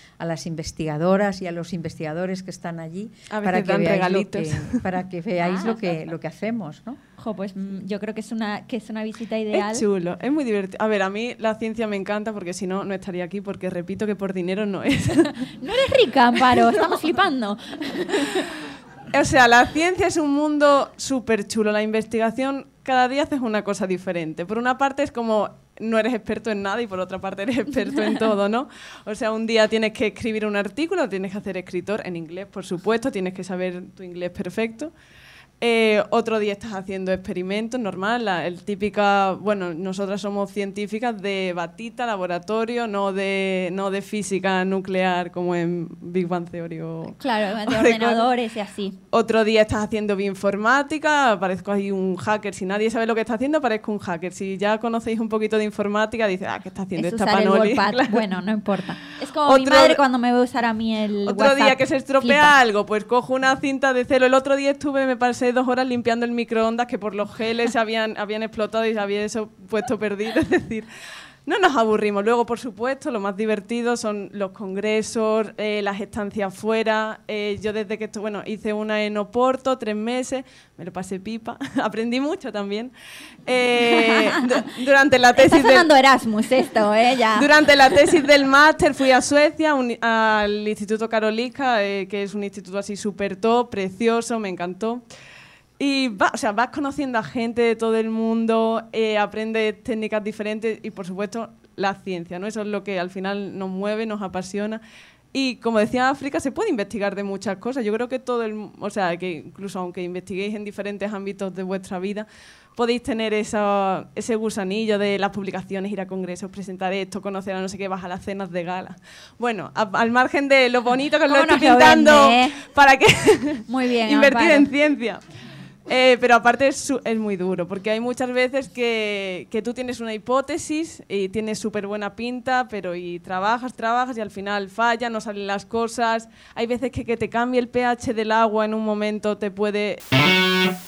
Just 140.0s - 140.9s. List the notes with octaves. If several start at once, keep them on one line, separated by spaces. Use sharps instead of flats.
C3
D3
F#3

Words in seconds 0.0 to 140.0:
a las investigadoras y a los investigadores que están allí, A veces para que dan veáis, lo que, para que veáis Ah. lo, que, lo que hacemos, ¿no? Jo, pues mm, yo creo que es una, que es una visita ideal. Es chulo, es muy divertido. A ver, a mí la ciencia me encanta porque si no, no estaría aquí porque repito que por dinero no es. No eres rica, Amparo, estamos flipando. o sea, la ciencia es un mundo súper chulo. La investigación, cada día haces una cosa diferente. Por una parte es como no eres experto en nada y por otra parte eres experto en todo, ¿no? O sea, un día tienes que escribir un artículo, tienes que hacer escritor en inglés, por supuesto, tienes que saber tu inglés perfecto. Eh, otro día estás haciendo experimentos, normal, la, el típica, bueno, nosotras somos científicas de batita, laboratorio, no de, no de física nuclear como en Big Bang Theory o... Claro, de o ordenadores y así. Otro día estás haciendo bioinformática, parezco ahí un hacker. Si nadie sabe lo que está haciendo, parezco un hacker. Si ya conocéis un poquito de informática, dices, ah, ¿qué está haciendo Es esta usar el panoli? WordPad. Claro. Bueno, no importa. Es como mi madre cuando me ve usar a mí el Otro WhatsApp. día que se estropea Flipa. algo, pues cojo una cinta de celo. El otro día estuve, me dos horas limpiando el microondas que por los geles habían, habían explotado y se había eso puesto perdido. Es decir, no nos aburrimos. Luego, por supuesto, lo más divertido son los congresos, eh, las estancias fuera. Eh, yo desde que esto, bueno, hice una en Oporto, tres meses, me lo pasé pipa, aprendí mucho también. Eh, du- durante la Está tesis del- sonando Erasmus esto, ¿eh? Ya. durante la tesis del máster fui a Suecia, un- al Instituto Karolinska, que es un instituto así súper top, precioso, me encantó. Y va- o sea, vas conociendo a gente de todo el mundo, eh, aprendes técnicas diferentes y, por supuesto, la ciencia, ¿no? Eso es lo que al final nos mueve, nos apasiona. Y como decía África, se puede investigar de muchas cosas. Yo creo que todo el, o sea, que incluso aunque investiguéis en diferentes ámbitos de vuestra vida, podéis tener esa, ese gusanillo de las publicaciones, ir a congresos, presentar esto, conocer a no sé qué, vas a las cenas de gala. Bueno, a- al margen de lo bonito que os lo ¿Cómo estoy pintando vende, eh? para que Muy bien, invertir en ciencia. Eh, pero aparte es, es muy duro, porque hay muchas veces que, que tú tienes una hipótesis y tienes súper buena pinta, pero y trabajas, trabajas y al final falla, no salen las cosas. Hay veces que que te cambie el pH del agua en un momento te puede